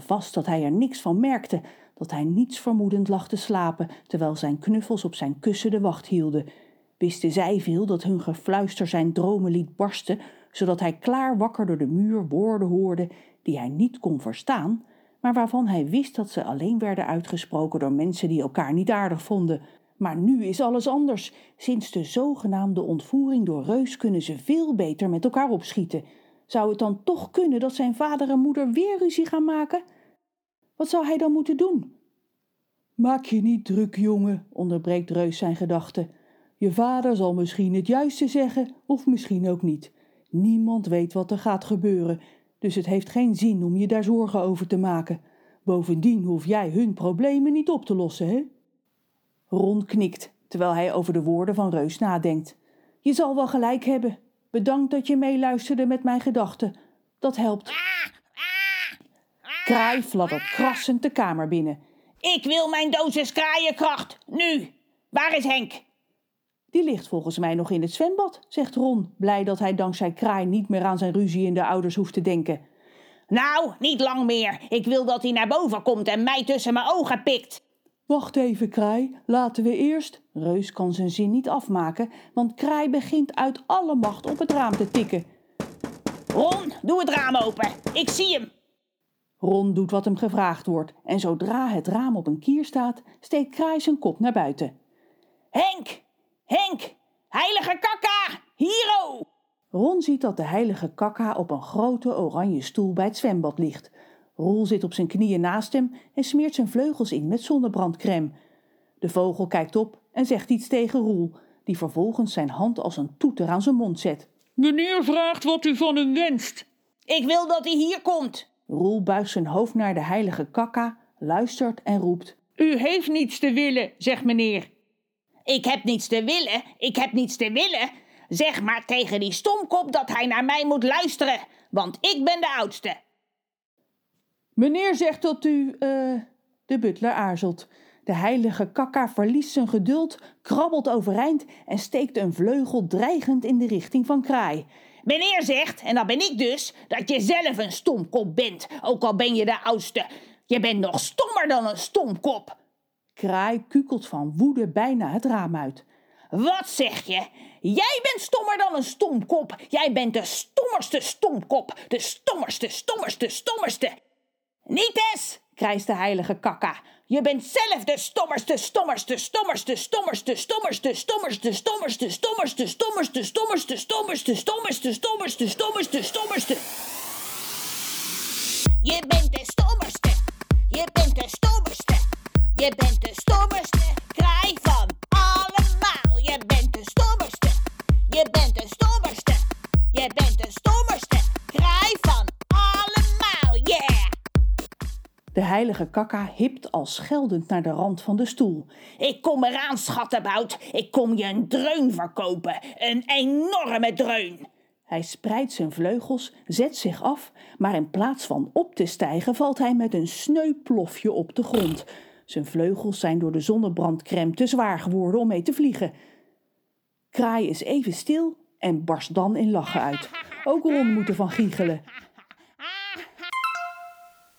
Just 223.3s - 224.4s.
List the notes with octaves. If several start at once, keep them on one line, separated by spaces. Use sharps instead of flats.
C6
E6
F5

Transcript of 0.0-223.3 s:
vast dat hij er niks van merkte, dat hij niets vermoedend lag te slapen, terwijl zijn knuffels op zijn kussen de wacht hielden. Wisten zij veel dat hun gefluister zijn dromen liet barsten, zodat hij klaar wakker door de muur woorden hoorde die hij niet kon verstaan, maar waarvan hij wist dat ze alleen werden uitgesproken door mensen die elkaar niet aardig vonden. Maar nu is alles anders. Sinds de zogenaamde ontvoering door Reus kunnen ze veel beter met elkaar opschieten. Zou het dan toch kunnen dat zijn vader en moeder weer ruzie gaan maken? Wat zou hij dan moeten doen? Maak je niet druk, jongen, onderbreekt Reus zijn gedachten. Je vader zal misschien het juiste zeggen, of misschien ook niet. Niemand weet wat er gaat gebeuren, dus het heeft geen zin om je daar zorgen over te maken. Bovendien hoef jij hun problemen niet op te lossen, hè? Ron knikt, terwijl hij over de woorden van Reus nadenkt. Je zal wel gelijk hebben. Bedankt dat je meeluisterde met mijn gedachten. Dat helpt. Kraai fladdert krassend de kamer binnen. Ik wil mijn dosis kraaienkracht, nu! Waar is Henk? Die ligt volgens mij nog in het zwembad, zegt Ron, blij dat hij dankzij Kraai niet meer aan zijn ruzie in de ouders hoeft te denken. Nou, niet lang meer. Ik wil dat hij naar boven komt en mij tussen mijn ogen pikt. Wacht even, Kraai. Laten we eerst. Reus kan zijn zin niet afmaken, want Kraai begint uit alle macht op het raam te tikken. Ron, doe het raam open. Ik zie hem. Ron doet wat hem gevraagd wordt en zodra het raam op een kier staat, steekt Kraai zijn kop naar buiten. Henk, Henk, heilige kakka, hiero! Ron ziet dat de heilige kakka op een grote oranje stoel bij het zwembad ligt. Roel zit op zijn knieën naast hem en smeert zijn vleugels in met zonnebrandcrème. De vogel kijkt op en zegt iets tegen Roel, die vervolgens zijn hand als een toeter aan zijn mond zet. Meneer vraagt wat u van hem wenst. Ik wil dat hij hier komt. Roel buigt zijn hoofd naar de heilige kakka, luistert en roept. U heeft niets te willen, zegt meneer. Ik heb niets te willen, ik heb niets te willen. Zeg maar tegen die stomkop dat hij naar mij moet luisteren, want ik ben de oudste. Meneer zegt dat u, eh, de butler aarzelt. De heilige kakka verliest zijn geduld, krabbelt overeind en steekt een vleugel dreigend in de richting van Kraai. Meneer zegt, en dat ben ik dus, dat je zelf een stomkop bent, ook al ben je de oudste. Je bent nog stommer dan een stomkop. Kraai kukelt van woede bijna het raam uit. Wat zeg je? Jij bent stommer dan een stomkop. Jij bent de stommerste stomkop. De stommerste, stommerste, stommerste. Niet eens, krijst de heilige kakka. Je bent zelf de stommerste, stommerste, stommerste, stommerste, stommerste, stommerste, stommerste, stommerste, stommerste, stommerste, stommerste, stommerste, stommerste, stommerste, stommerste. Je bent de stommerste. Je bent de stommerste. Je bent de stommerste heilige kakka hipt al scheldend naar de rand van de stoel. Ik kom eraan, schattenbout. Ik kom je een dreun verkopen. Een enorme dreun. Hij spreidt zijn vleugels, zet zich af, maar in plaats van op te stijgen valt hij met een sneu plofje op de grond. Zijn vleugels zijn door de zonnebrandcrème te zwaar geworden om mee te vliegen. Kraai is even stil en barst dan in lachen uit. Ook Ron moet ervan giechelen.